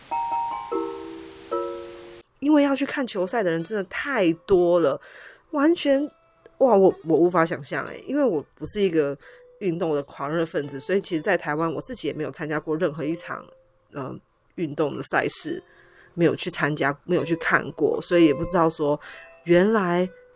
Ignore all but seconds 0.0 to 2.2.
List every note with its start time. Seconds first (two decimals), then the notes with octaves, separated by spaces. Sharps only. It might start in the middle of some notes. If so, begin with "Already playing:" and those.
0.11 G5 A#5
0.31 G5 A#5
0.51 G#5 C6
0.72 E4 G4 A#4
1.52 F4 A#4 C#5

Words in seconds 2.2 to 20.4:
因为要去看球赛的人真的太多了，完全哇，我我无法想象诶，因为我不是一个运动的狂热分子，所以其实，在台湾我自己也没有参加过任何一场嗯、呃、运动的赛事，没有去参加，没有去看过，所以也不知道说原来